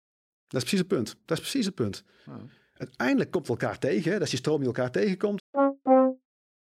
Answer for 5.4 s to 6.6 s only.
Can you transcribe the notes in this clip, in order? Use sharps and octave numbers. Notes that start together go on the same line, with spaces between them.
C#4
C4